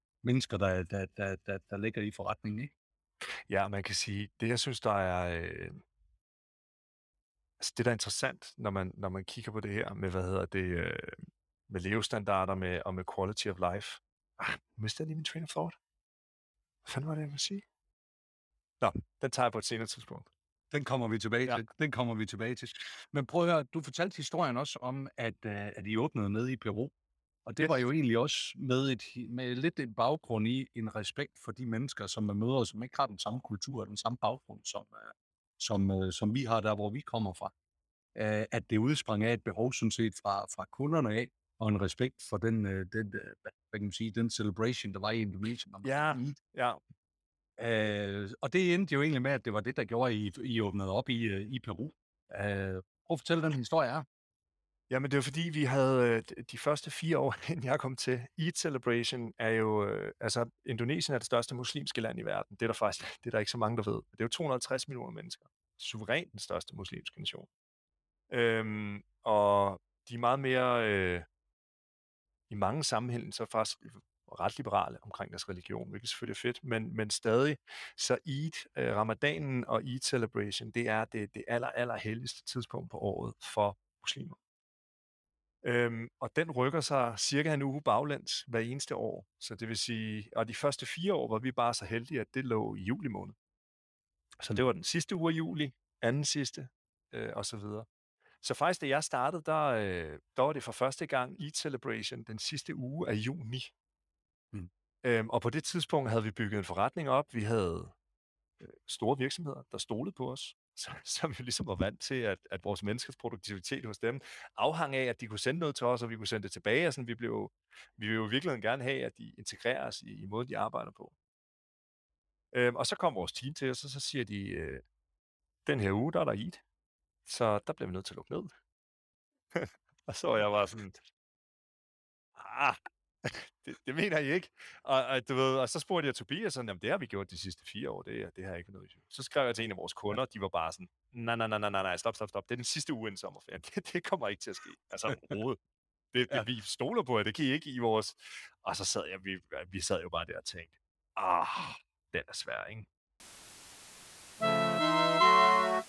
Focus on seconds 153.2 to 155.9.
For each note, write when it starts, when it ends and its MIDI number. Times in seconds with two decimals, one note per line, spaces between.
154.41 154.78 49
154.41 154.78 53
154.41 154.78 57
154.41 155.80 76
154.80 155.18 52
154.80 155.18 63
154.80 155.18 84
155.21 155.79 54
155.21 155.79 57
155.21 155.79 66
155.21 155.61 84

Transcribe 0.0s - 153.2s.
mennesker, der, der, der, der, der ligger i forretningen. Ikke? Ja, man kan sige, det jeg synes, der er, øh, altså det, der er interessant, når man, når man kigger på det her med, hvad hedder det, øh, med levestandarder med, og med quality of life. Ah, mistede jeg lige min train of thought. Hvad fanden var det, jeg ville sige? Nå, den tager jeg på et senere tidspunkt. Den kommer vi tilbage ja. til. Den kommer vi tilbage til. Men prøv at høre, du fortalte historien også om, at, uh, at I åbnede ned i Peru. Og det var jo egentlig også med, et, med lidt en baggrund i en respekt for de mennesker, som man møder, som ikke har den samme kultur og den samme baggrund, som, uh, som, øh, som vi har der, hvor vi kommer fra. Øh, at det udsprang af et behov, sådan set, fra, fra kunderne af, og en respekt for den, øh, den øh, hvad kan man sige, den celebration, der var i Indonesien. Ja, ja. Øh, og det endte jo egentlig med, at det var det, der gjorde, at I, I åbnede op i, øh, i Peru. Øh, prøv at fortælle den historie her. Jamen, det var fordi, vi havde øh, de første fire år, inden jeg kom til. Eid Celebration er jo, øh, altså Indonesien er det største muslimske land i verden. Det er der faktisk, det er der ikke så mange, der ved. Det er jo 250 millioner mennesker. Suverænt den største muslimske nation. Øhm, og de er meget mere, øh, i mange sammenhænge, så faktisk ret liberale omkring deres religion, hvilket selvfølgelig er fedt, men, men stadig, så Eid, øh, ramadanen og Eid Celebration, det er det, det aller, aller helligste tidspunkt på året for muslimer. Øhm, og den rykker sig cirka en uge baglæns hver eneste år. Så det vil sige, og de første fire år var vi bare så heldige, at det lå i juli måned. Så det var den sidste uge af juli, anden sidste, øh, og så videre. Så faktisk, da jeg startede, der, øh, der var det for første gang i Celebration den sidste uge af juni. Mm. Øhm, og på det tidspunkt havde vi bygget en forretning op. Vi havde øh, store virksomheder, der stolede på os som jo ligesom var vant til, at, at vores menneskers produktivitet hos dem afhang af, at de kunne sende noget til os, og vi kunne sende det tilbage. Og sådan, vi, blev, vi vil jo virkelig gerne have, at de integrerer os i, i måden, de arbejder på. Øhm, og så kom vores team til os, og så siger de, øh, den her uge, der er der IT, så der bliver vi nødt til at lukke ned. og så var jeg bare sådan, ah, det, det mener jeg ikke. Og, og, du ved, og så spurgte jeg Tobias sådan, jamen det har vi gjort de sidste fire år, det, det har jeg ikke noget Så skrev jeg til en af vores kunder, de var bare sådan, nej, nej, nej, nej, nej, stop, stop, stop. Det er den sidste uge inden sommerferien. Det, det kommer ikke til at ske. Altså overhovedet. Det, det, ja. Vi stoler på, det kan I ikke i vores... Og så sad jeg, vi, vi sad jo bare der og tænkte, ah, den er svær, ikke?